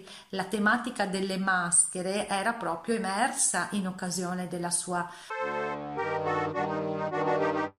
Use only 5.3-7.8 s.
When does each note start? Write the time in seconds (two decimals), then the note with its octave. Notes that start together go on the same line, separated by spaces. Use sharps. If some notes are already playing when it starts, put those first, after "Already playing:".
Already playing: A4 C5
5.39 D2 D3
5.97 G2 D#3 G4 A#4
6.25 F#4 A4
6.54 G2 D#3 D4 F#4
6.69 D#4
6.97 D#4
7.12 G2 D#3 D4 F#4
7.25 D4 F#4
7.40 D#4 G4
7.54 D#4 G4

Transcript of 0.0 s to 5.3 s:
la tematica delle maschere era proprio emersa in occasione della sua